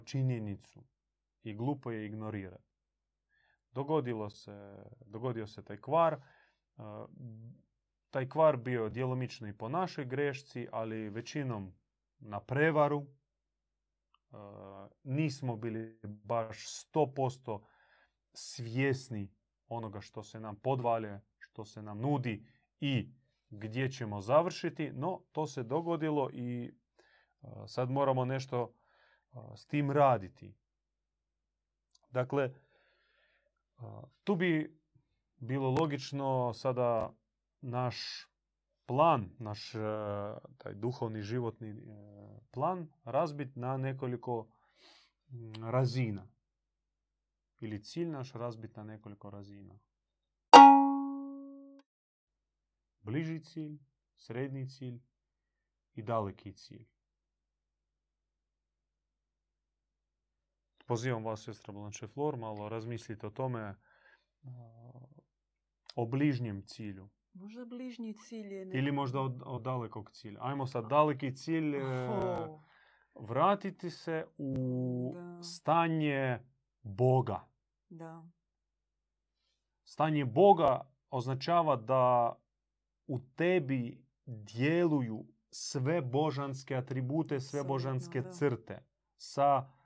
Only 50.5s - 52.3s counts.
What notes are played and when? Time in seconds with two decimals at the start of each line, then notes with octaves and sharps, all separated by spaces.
50.53 C#4 G#5 A#5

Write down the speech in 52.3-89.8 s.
Bliži cilj, srednji cilj i daleki sestra Blanche Flor, malo razmislite o tome, o bližnjem cilju. Možda bližnji cilj je... Ili možda od, od dalekog cilja. Ajmo sad, daleki cilj, vratiti se u stanje Boga. Da. Stanje Boga označava da u tebi djeluju sve božanske atribute, sve božanske crte sa